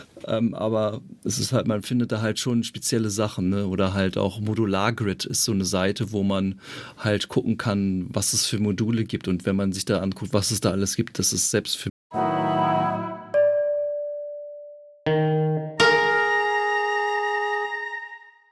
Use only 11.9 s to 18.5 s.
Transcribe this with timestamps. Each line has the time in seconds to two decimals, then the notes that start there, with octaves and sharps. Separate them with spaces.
12.14 A2 D#3 F#3 B3 D#4 E4 F#5
13.34 D5
15.06 D#3
15.80 G#4 A#4 A#5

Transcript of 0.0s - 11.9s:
Ähm, aber es ist halt, man findet da halt schon spezielle Sachen, ne? Oder halt auch Modular Grid ist so eine Seite, wo man halt gucken kann, was es für Module gibt. Und wenn man sich da anguckt, was es da alles gibt, das ist selbst für